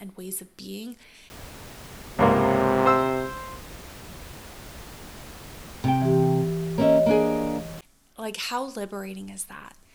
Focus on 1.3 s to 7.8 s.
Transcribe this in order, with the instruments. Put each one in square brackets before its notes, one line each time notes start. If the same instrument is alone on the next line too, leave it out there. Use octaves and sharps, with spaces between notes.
[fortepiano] C#2 G#2 A#3 [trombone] C3
[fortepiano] C5 E6
[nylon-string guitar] C3 G5
[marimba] E3 G4
[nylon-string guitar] A#3 C#4 E5 [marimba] C#5 D#5
[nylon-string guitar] A#3 D4 G#4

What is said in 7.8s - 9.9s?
like how liberating is that?